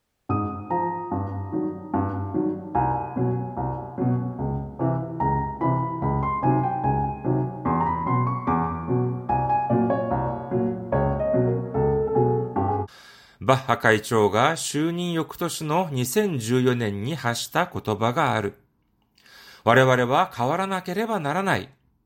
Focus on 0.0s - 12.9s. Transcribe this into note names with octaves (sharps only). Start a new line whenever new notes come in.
G#2 D#6
F3 A#5
G2
D#3 F#3
G2
D#3 F#3
C2 G#5
B2 F#3
C2
B2 F#3
C#2
C3 E3
C#2 A#5
C3 E3 B5
C#2 B5
C6
C3 D#3 F#3 G#5
G5
C#2 G#5
C3 D#3 F#3
E2 C6
A#5
B5
B2 F#3 C6
C#6
E2 D6
B2 F#3
C2 G#5
G#5
A#2 F#3 D5
C#5
C2
A#2 F#3
C#2 C#5
D#5
B2 F#3
A#4
C#2 A4
A4
B2 F#3 G#4
G2 G4
G#4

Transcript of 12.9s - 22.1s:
う。バッハ会長が就任翌年の2014年に発した言葉がある。我々は変わらなければならない。